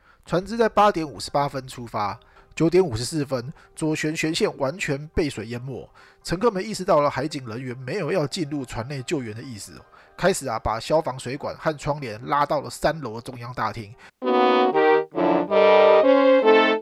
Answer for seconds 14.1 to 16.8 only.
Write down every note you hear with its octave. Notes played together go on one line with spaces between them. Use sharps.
A#3 B3 C#4 D#4 F#4
D#3 G4 A#4
F#2 D3 F3 F#3 D4 E4
G2 G3 A4 A#4 D#5
C#4 C5
A3 C4 D#4 A4